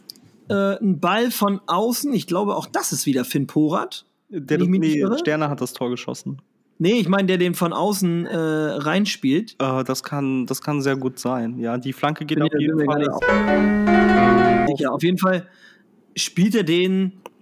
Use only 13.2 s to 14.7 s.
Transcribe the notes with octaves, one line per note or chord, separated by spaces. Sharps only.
B4
G#3 A4 C#5
D4 F#4
G#3
G#3 F4
F#4
F4
F#4
B2 F4
F#4
F4
F#4
G#3 F4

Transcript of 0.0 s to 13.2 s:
äh, ein Ball von außen. Ich glaube, auch das ist wieder Finn Porat. Der, nee, Sterner hat das Tor geschossen. Nee, ich meine, der den von außen äh, reinspielt. Äh, das, kann, das kann sehr gut sein. Ja, die Flanke geht auf jeden Fall auf.